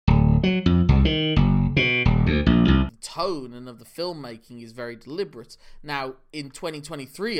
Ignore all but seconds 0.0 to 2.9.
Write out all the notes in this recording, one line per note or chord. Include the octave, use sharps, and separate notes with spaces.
D1
F#3
F2
C2
D#3
F#1
B2
D#1
D2
A#1
C2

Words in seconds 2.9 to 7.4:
the tone and of the filmmaking is very deliberate. Now, in 2023